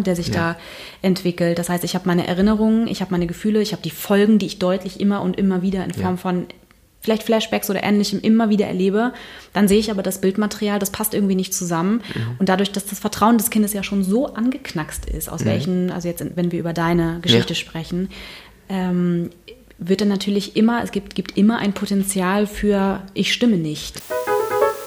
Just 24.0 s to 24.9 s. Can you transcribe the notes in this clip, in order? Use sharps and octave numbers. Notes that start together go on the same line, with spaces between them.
B4 D#5
G#4 B4
A4
G#4 B4
A4 C#5